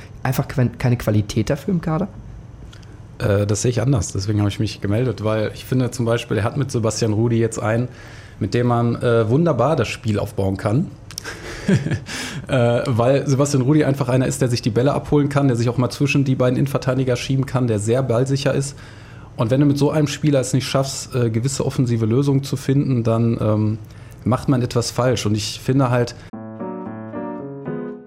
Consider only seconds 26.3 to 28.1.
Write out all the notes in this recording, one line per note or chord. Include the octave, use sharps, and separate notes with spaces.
A2
F#3 A#3 D4
A2
F#3 A#3 D4
C#3
F3 G#3 B3